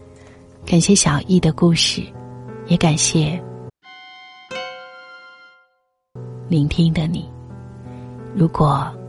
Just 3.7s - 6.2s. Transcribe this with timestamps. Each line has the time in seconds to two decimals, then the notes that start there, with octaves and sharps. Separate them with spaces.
3.84 F#5 C6
4.51 C5 F#5 C6 F6